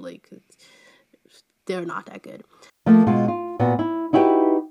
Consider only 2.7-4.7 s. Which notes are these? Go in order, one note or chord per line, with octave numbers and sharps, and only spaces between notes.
F3 A3 A#3
B2 G#3 F4
F4
A#2 B3 F#4
E4
D#4 E4 F#4 G4 A#4 B4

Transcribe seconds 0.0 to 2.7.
Like, they're not that good.